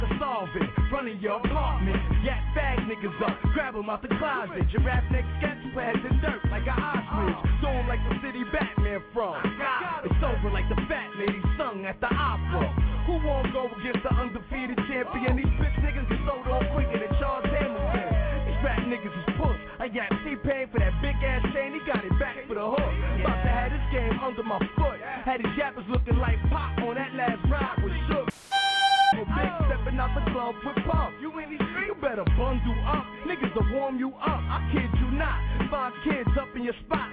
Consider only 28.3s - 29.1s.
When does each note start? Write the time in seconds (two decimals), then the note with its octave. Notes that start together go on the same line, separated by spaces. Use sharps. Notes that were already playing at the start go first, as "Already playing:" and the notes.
28.52 G5